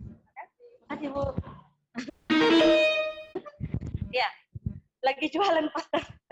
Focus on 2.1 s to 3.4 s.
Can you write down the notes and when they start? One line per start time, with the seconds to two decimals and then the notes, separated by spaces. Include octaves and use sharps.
2.31 D#4
2.41 A#4
2.51 E4
2.61 D#5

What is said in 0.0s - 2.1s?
Makasih Bu.